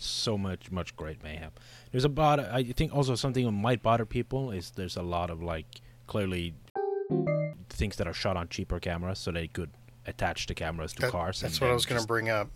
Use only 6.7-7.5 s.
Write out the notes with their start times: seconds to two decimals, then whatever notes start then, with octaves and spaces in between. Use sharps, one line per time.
6.75 G4 G#4 G5
7.10 D#3 G3 C4 F4 F#4
7.26 D#3 D5 D#5 C7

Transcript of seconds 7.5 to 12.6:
things that are shot on cheaper cameras, so they could attach the cameras to that- cars. that's and what I was going to bring up.